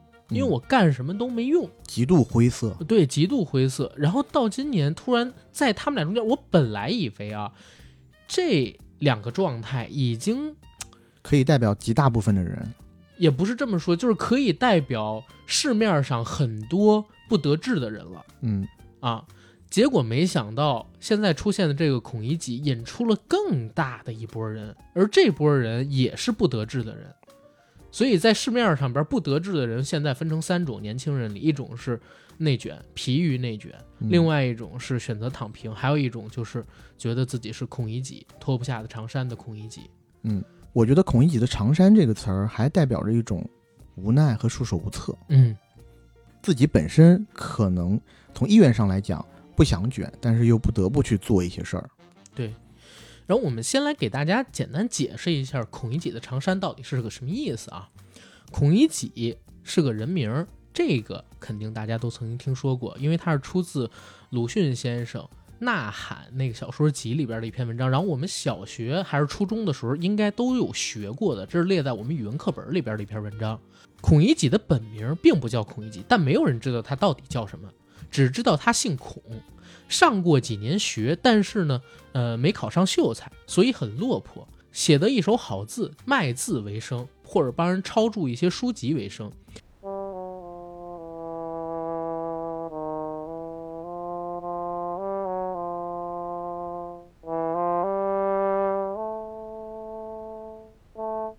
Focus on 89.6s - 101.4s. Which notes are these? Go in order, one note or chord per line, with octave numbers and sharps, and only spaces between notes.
G3
F#3
F3
E3
D#3
E3
F3
F3
G3
F#3
F3
E3
F3
G3
A3
A3